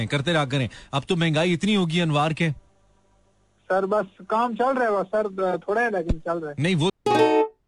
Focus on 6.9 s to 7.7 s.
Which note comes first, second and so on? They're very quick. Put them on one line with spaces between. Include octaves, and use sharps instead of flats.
G#4 F#4 D#4 A4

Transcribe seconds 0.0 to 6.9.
हैं करते रहा करें। अब तो महँगाई इतनी होगी अनवार के। सर बस काम चल रहा है सर थोड़ा है लेकिन चल रहा है। नहीं वो